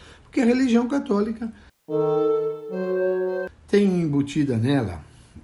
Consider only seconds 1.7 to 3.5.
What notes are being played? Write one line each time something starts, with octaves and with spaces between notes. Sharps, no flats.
D#3 A4
F#3 C5
C#5
C5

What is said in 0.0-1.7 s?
Porque a religião católica